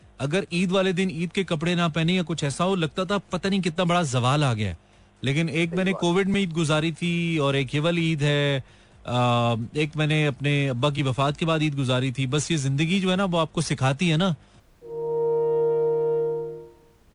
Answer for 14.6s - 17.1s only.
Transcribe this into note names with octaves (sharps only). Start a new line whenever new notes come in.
D#3 F4 A#4